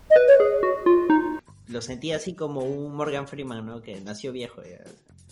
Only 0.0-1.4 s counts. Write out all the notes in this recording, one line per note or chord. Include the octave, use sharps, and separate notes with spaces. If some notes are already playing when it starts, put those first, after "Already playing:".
D#5
B4
C#5
G#4
F#4
F4
D#4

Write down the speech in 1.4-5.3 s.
lo sentí así como un Morgan Freeman, ¿no? Que nació viejo ya.